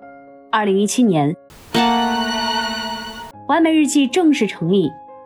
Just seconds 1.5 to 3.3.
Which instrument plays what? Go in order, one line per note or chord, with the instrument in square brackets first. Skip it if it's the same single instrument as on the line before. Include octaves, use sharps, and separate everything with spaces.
[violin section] A3 A#5 F#6 [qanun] A#3 F#5 A5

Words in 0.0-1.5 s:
二零一七年，